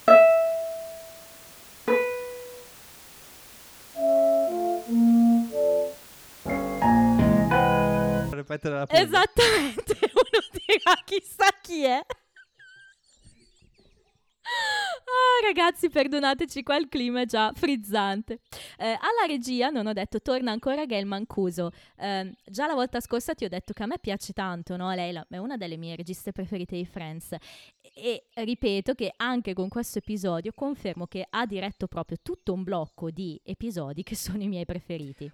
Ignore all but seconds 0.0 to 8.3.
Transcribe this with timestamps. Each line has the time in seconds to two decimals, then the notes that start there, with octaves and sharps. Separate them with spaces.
0.08 E5
1.88 B4
3.96 C#4 E5
4.47 A3 F4
4.87 A#3
5.51 F2 A4 D5
6.45 G1 C#4 C7
6.82 A#1 F2 A#2 G#5 A#5
7.19 C2 C3 E3 G#3
7.51 G#3 B4 C5 F#5 G5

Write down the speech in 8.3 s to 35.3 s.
della Puglia. Esattamente, uno dirà chissà chi è. Ah, ragazzi, perdonateci qua, il clima è già frizzante. Eh, alla regia, non ho detto, torna ancora Gail Mancuso. Eh, già la volta scorsa ti ho detto che a me piace tanto, no? Lei è una delle mie registe preferite di Friends. E ripeto che anche con questo episodio confermo che ha diretto proprio tutto un blocco di episodi che sono i miei preferiti.